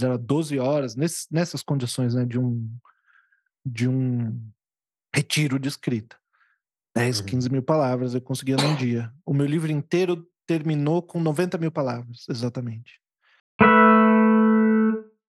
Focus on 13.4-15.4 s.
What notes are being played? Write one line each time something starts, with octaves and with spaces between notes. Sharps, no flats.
A3 B4 E5